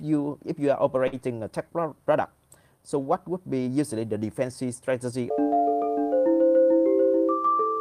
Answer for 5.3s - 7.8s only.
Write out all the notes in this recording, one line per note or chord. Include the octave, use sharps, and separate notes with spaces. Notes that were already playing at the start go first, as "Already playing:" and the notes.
Already playing: A4 D5 F5
D4
F5
A4
A4
D4
C5
E4
C5
C5
E4
G4
C5
E4
D6
D6
A4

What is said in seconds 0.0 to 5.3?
you if you are operating a tech product, so what would be usually the defensive strategy